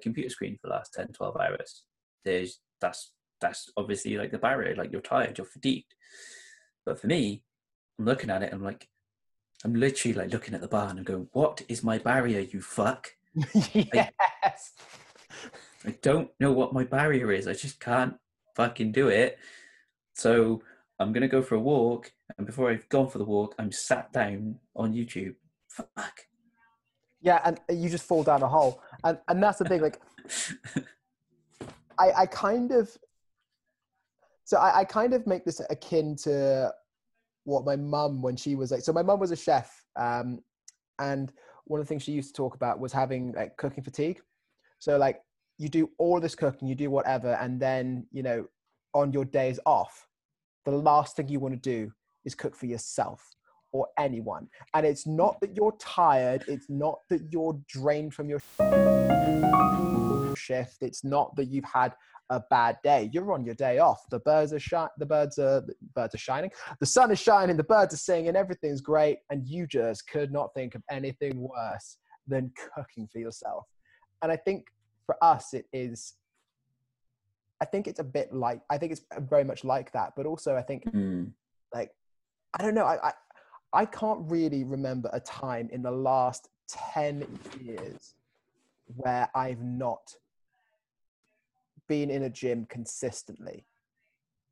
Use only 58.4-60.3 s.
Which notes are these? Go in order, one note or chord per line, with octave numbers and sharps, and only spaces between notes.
C2 D#5
C2 C#5
D#5
C3
D#2 F5
D#3
F#3 F#5
C#6
C2 D#6
F3
A#2
C#3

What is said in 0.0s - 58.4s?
computer screen for the last 10 12 hours there's that's that's obviously like the barrier like you're tired you're fatigued but for me i'm looking at it i'm like i'm literally like looking at the bar and i'm going what is my barrier you fuck yes. I don't know what my barrier is. I just can't fucking do it. So I'm gonna go for a walk, and before I've gone for the walk, I'm sat down on YouTube. Fuck. Yeah, and you just fall down a hole. And and that's the thing, like I, I kind of so I, I kind of make this akin to what my mum when she was like so my mum was a chef um and one of the things she used to talk about was having like cooking fatigue so like you do all this cooking you do whatever and then you know on your days off the last thing you want to do is cook for yourself or anyone and it's not that you're tired it's not that you're drained from your